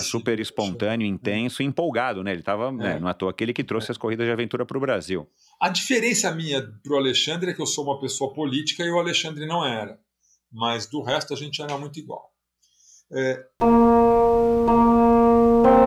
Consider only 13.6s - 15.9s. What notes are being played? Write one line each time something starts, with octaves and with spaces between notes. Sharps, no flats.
A#3
A#3
C4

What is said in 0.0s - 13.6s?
cara super espontâneo, intenso, empolgado, né? Ele tava, é. né, não é à toa aquele que trouxe é. as corridas de aventura para o Brasil. A diferença minha pro Alexandre é que eu sou uma pessoa política e o Alexandre não era. Mas do resto a gente era muito igual. É,